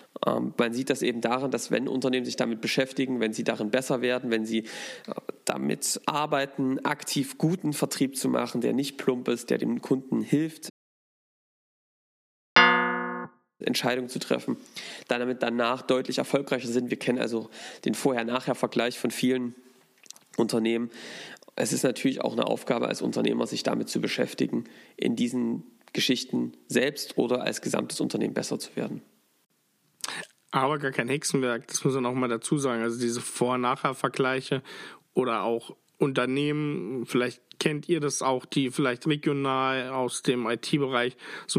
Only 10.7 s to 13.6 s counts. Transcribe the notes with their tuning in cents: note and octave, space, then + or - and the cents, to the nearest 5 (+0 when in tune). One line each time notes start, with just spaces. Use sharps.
F3 +45 B3 -25 F5 +0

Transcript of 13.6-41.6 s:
Entscheidungen zu treffen, dann damit danach deutlich erfolgreicher sind. Wir kennen also den Vorher-Nachher-Vergleich von vielen Unternehmen es ist natürlich auch eine Aufgabe als Unternehmer, sich damit zu beschäftigen, in diesen Geschichten selbst oder als gesamtes Unternehmen besser zu werden. Aber gar kein Hexenwerk, das muss man auch mal dazu sagen. Also diese Vor-Nachher-Vergleiche oder auch Unternehmen, vielleicht kennt ihr das auch, die vielleicht regional aus dem IT-Bereich so